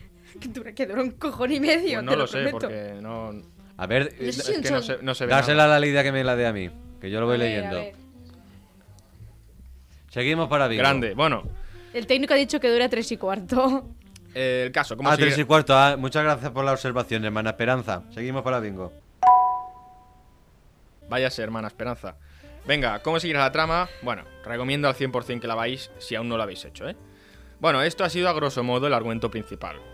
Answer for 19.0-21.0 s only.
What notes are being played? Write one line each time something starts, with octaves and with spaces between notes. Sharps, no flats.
F#5 B5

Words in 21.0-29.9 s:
Váyase, hermana Esperanza. Venga, ¿cómo seguir la trama? Bueno, recomiendo al 100% que la veáis si aún no lo habéis hecho, ¿eh? Bueno, esto ha sido a grosso modo el argumento principal.